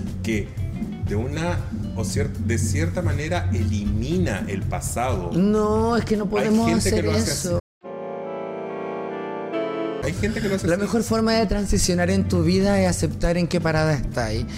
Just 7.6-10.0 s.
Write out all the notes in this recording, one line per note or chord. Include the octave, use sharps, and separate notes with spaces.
A2 E3 G3 A#3 C#4 F4
E4
C#4
D4
C#3 F3 A3 E4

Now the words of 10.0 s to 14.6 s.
Hay gente que lo hace La así. mejor forma de transicionar en tu vida es aceptar en qué parada estás.